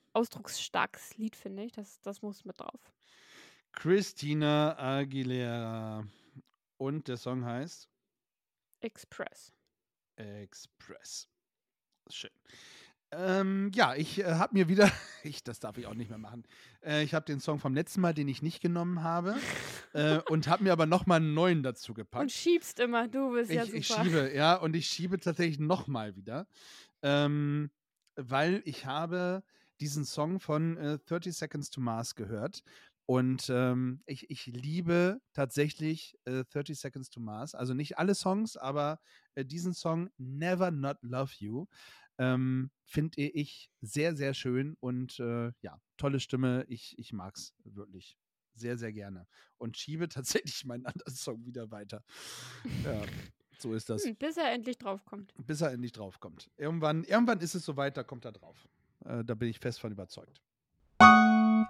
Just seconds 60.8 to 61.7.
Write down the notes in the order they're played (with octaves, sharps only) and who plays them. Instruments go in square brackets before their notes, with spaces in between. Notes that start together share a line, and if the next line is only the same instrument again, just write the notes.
[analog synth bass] A3 [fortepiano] F#5 C#6 D#6